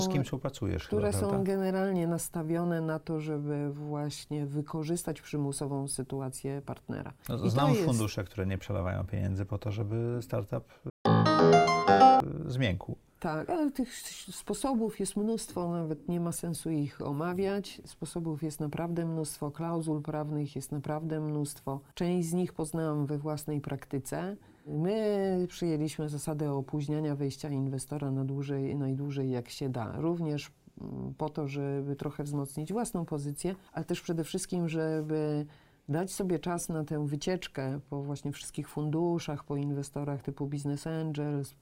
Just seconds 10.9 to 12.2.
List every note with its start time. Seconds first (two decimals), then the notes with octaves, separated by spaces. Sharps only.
11.06 A1
11.26 D#4
11.39 E2
11.53 F5
11.67 C6
11.88 G2
12.00 C4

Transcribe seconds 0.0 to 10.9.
z kim współpracujesz. które chyba, są generalnie nastawione na to, żeby właśnie wykorzystać przymusową sytuację partnera. No, Znam jest- fundusze, które nie przelewają pieniędzy po to, żeby startup